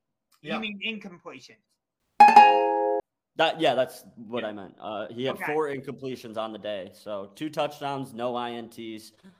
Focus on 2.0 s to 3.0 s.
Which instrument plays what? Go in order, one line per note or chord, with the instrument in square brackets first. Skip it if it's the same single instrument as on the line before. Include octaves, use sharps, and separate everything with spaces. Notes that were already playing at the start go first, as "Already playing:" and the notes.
[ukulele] G#5
A5
[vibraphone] E4 G#4 C5 F5 [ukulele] G#5 A#5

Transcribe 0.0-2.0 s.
Yeah. You mean incompletions?